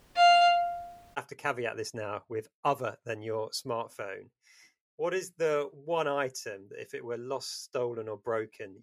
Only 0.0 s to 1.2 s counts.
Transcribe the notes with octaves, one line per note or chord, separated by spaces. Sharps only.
F5